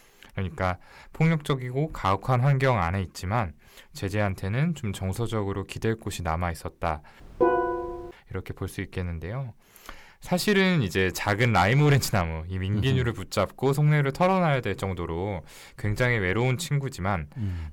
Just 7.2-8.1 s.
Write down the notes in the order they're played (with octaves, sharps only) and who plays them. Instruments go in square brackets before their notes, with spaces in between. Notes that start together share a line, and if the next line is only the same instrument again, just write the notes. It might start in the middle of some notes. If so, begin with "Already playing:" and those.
[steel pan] F4 F#4 B4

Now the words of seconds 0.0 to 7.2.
그러니까 폭력적이고 가혹한 환경 안에 있지만 제재한테는 좀 정서적으로 기댈 곳이 남아 있었다